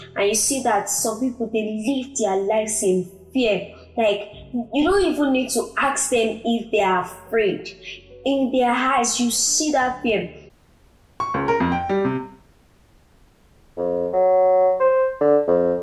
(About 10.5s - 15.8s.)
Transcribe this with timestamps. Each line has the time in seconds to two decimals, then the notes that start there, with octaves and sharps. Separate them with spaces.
11.20 C#6
11.34 C#2
11.48 A#4
11.60 F2
11.72 G5
11.89 G3
12.05 C3
13.77 F2
14.13 F#3
14.80 C5
15.21 D3
15.48 F2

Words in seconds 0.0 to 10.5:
And you see that some people they live their lives in fear. Like you don't even need to ask them if they are afraid. In their eyes you see that fear.